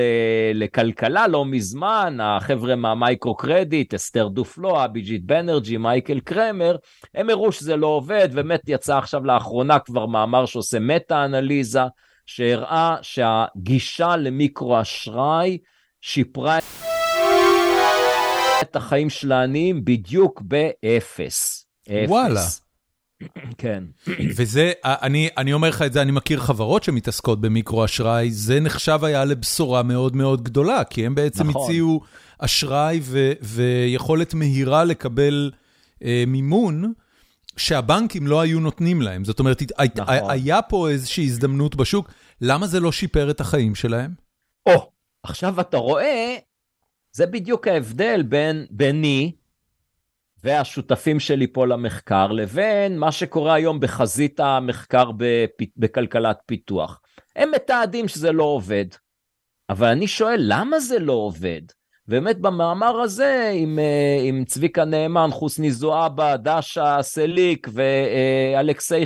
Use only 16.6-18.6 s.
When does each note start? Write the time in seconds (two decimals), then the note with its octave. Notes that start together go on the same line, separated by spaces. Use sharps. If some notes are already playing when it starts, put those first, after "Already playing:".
16.80 E5
17.12 F4 G4 C#6
17.66 B4 D#5 F#5 G#5
17.94 A5 B5
18.26 C5 G5 B5 E6